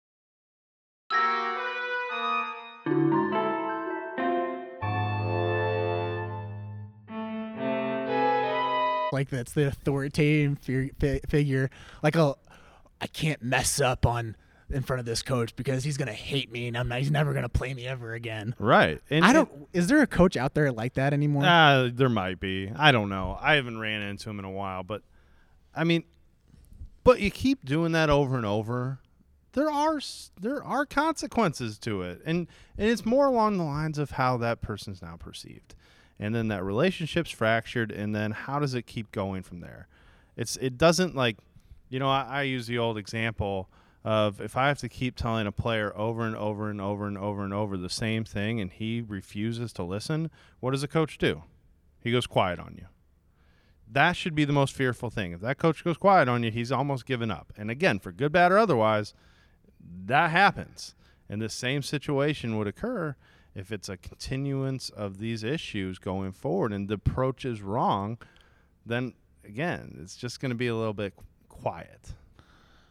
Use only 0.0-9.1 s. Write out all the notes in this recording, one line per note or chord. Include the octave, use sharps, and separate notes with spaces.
A#3 F#4 G4 E6 G#6 A#6
B4
A#3 A5 D#6
D3 E4 F#4
G#2 A#5 C6 A6
E4 A4
G6
F#4 E5
C4 F4
F2 G#2 A5 C#6 D7
A3
C3 A3
C3 A4 B4 G#5
D#5 B5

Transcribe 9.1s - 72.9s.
Like that's the fi- figure. Like a, I can't mess up on in front of this coach because he's gonna hate me and I'm not, he's never gonna play me ever again. right. And I don't. Is there a coach out there like that anymore? Uh, there might be. I don't know. I haven't ran into him in a while, but I mean, but you keep doing that over and over. There are there are consequences to it, and and it's more along the lines of how that person's now perceived, and then that relationship's fractured, and then how does it keep going from there? It's it doesn't like, you know, I, I use the old example of if I have to keep telling a player over and over and over and over and over the same thing, and he refuses to listen, what does a coach do? He goes quiet on you. That should be the most fearful thing. If that coach goes quiet on you, he's almost given up. And again, for good, bad, or otherwise, that happens. And the same situation would occur if it's a continuance of these issues going forward and the approach is wrong, then again, it's just going to be a little bit quiet.